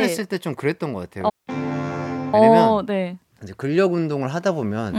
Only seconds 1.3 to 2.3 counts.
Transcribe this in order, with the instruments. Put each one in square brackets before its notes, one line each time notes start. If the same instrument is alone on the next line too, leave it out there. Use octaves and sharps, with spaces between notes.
[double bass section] G#1 D3 [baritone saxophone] F2 [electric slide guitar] C4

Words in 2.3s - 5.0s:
왜냐면 어, 네. 이제 근력 운동을 하다 보면 음.